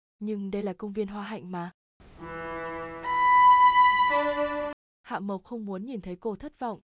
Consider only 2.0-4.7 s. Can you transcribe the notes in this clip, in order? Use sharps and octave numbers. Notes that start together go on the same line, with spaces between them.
E3
B5
D4